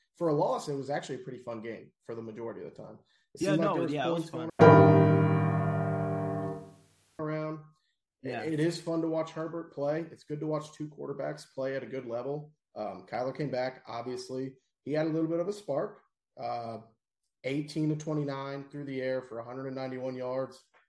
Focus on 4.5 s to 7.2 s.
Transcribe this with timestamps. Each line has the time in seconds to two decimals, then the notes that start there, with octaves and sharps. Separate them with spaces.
4.59 A1 G2 D#3 A#4 G5 B5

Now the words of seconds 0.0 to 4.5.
For a loss, it was actually a pretty fun game for the majority of the time. It Yeah, seemed like no, there was yeah, it was points going fun.